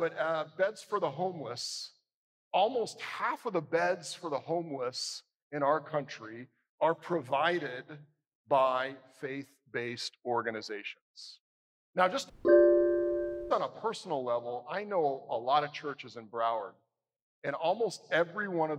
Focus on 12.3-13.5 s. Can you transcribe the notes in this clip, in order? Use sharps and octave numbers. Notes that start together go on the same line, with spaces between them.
F4 G4 G#4 D5 G6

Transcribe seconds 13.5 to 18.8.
on a personal level, I know a lot of churches in Broward And almost every one of